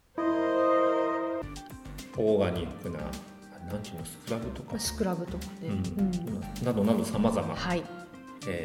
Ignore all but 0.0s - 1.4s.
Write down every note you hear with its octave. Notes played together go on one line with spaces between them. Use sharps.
E4 A#4 C5 D#5